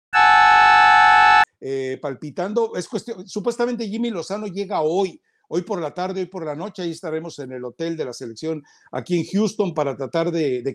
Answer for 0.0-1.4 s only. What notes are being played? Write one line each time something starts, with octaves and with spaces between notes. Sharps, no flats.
F#5 G#5 A5 E6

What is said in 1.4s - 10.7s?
eh, palpitando. Es cuestión, supuestamente Jimmy Lozano llega hoy, hoy por la tarde, hoy por la noche, ahí estaremos en el hotel de la selección aquí en Houston para tratar de, de